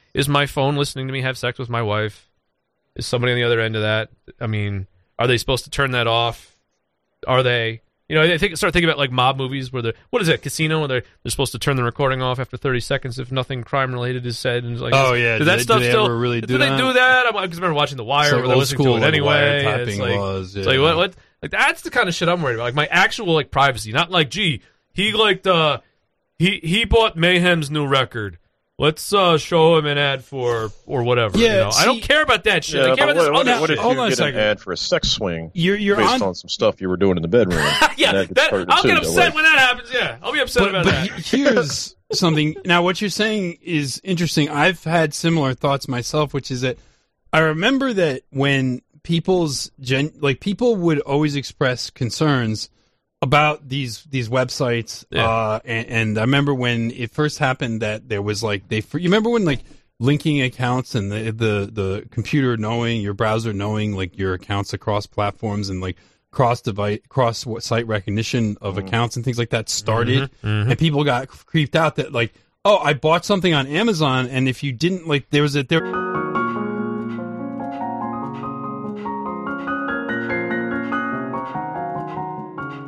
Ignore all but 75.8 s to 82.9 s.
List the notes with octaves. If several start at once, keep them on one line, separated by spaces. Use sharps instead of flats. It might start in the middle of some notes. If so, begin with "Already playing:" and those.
Already playing: F#3 A#3 F6 G#6
A#3 D#6 F#6
D#3 C#6 F6
A#2 C#6 F6
G#3
A#2
A#2
F3
C#4
C4 F5 G#5
A#2 F#5 A#5
A#2 G#5 C6
D#6
C#3 A#5 C#6
C#4 C6 D#6
G#3 C6 D#6
G#3
C#4 A#5 C#6
F3 C6 D#6
C#4 C#6 F6
C#4 D#6 F#6
A#3 F6 G#6
A#2 F#6 A#6
F3 G#6 C7
A#2 F#6 A#6
C#4 F6 G#6
C#4 D#6 F#6
C3
C4 A#5 C#6
D#3 F#5 A#5
F#3 F5 G#5
D#3 G#5 C6
C6
D#3 F#5 A#5
D#3
C#3 C#6 F6